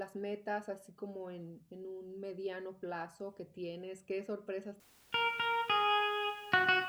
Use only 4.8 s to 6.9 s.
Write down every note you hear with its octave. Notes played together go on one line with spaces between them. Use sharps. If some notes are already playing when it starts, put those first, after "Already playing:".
A#4
A#4
G#4
F#4
F#4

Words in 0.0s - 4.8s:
las metas, así como en, en un mediano plazo que tienes? ¿Qué sorpresas